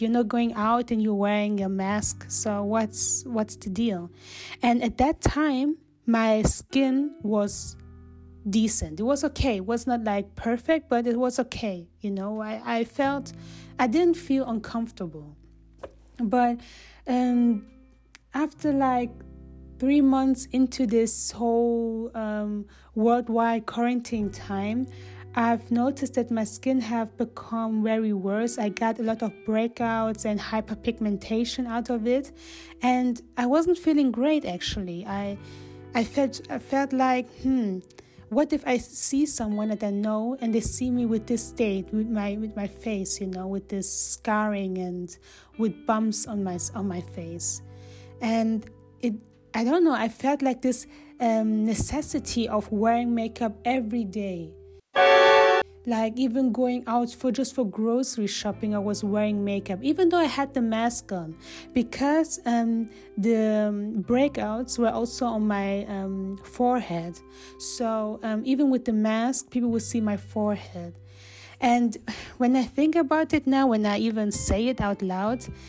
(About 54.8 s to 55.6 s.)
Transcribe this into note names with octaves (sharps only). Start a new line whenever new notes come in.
F#4 G4 A4 C#5 F#5 A5 D6